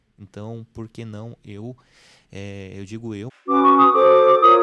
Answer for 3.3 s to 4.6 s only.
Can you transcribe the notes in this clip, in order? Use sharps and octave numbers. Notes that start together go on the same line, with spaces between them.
C#4 F#4 B4 D6
C#6
D#6
F#4 A4 C5 D6
F4 A#4 C#5 D#6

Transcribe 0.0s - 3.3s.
Então, por que não eu, é, eu digo eu,